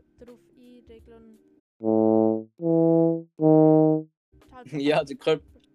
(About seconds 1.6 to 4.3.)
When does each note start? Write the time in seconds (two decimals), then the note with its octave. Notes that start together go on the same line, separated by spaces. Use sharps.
1.83 A2
2.62 E3
3.42 D#3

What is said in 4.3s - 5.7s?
halt Ja, der Körper,